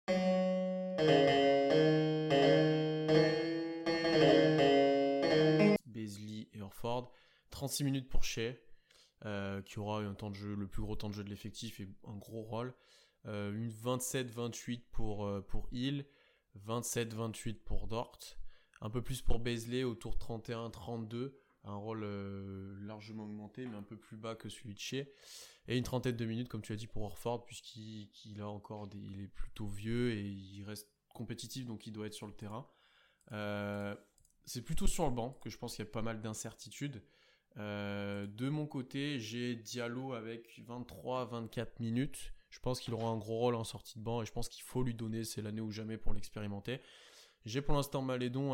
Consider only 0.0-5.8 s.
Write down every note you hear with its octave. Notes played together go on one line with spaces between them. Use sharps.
F#3
D#3
C#3
C#3
D#3
C#3
D#3
D#3
E3
E3
E3
D#3
C#3
D#3
C#3
E3
D#3
G#3